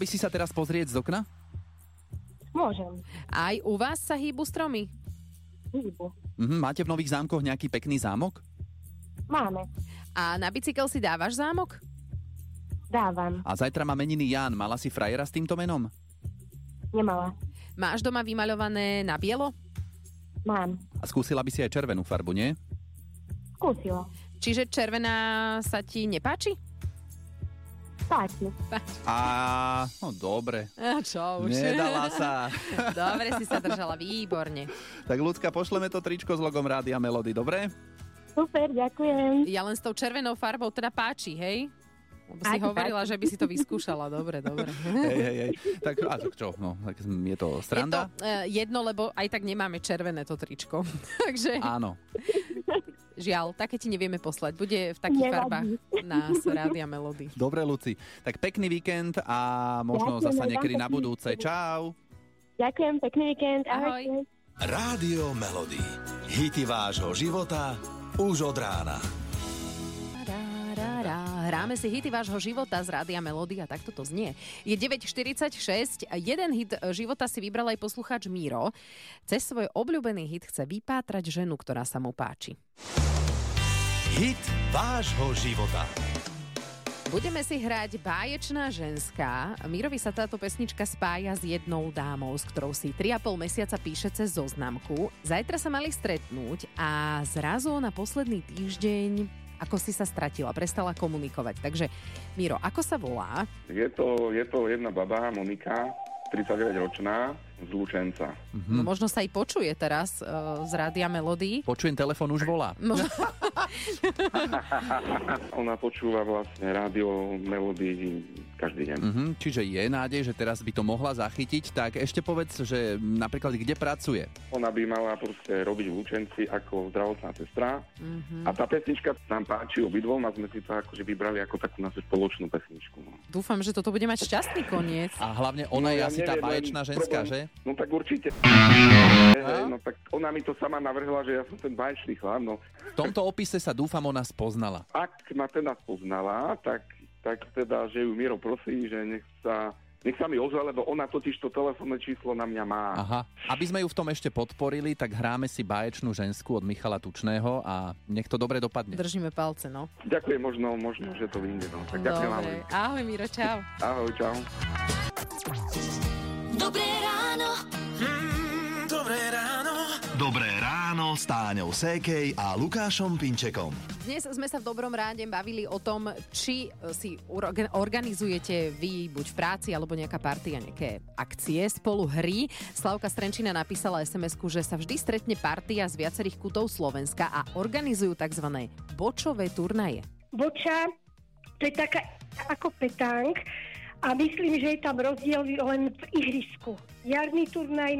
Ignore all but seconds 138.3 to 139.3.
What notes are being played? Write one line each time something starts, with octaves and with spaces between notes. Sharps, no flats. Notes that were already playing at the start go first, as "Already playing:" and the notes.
B2
A2
B2
G#2
F#2
G#2